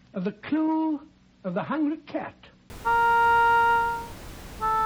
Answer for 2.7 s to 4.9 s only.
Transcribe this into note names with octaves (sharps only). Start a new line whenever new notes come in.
A#4
A4